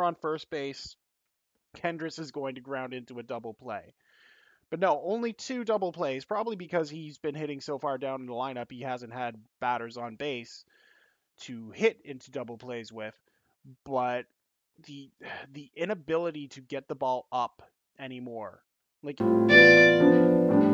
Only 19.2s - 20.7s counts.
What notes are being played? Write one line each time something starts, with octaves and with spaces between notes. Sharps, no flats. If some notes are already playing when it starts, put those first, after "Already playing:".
Already playing: A2 G3 C4 F4
E3 B3 F4 D5
F3 B3 D4
A2 G3 D4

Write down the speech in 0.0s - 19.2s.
on first base Kendrys is going to ground into a double play. But no, only two double plays, probably because he's been hitting so far down in the lineup, he hasn't had batters on base to hit into double plays with. But the the inability to get the ball up anymore, like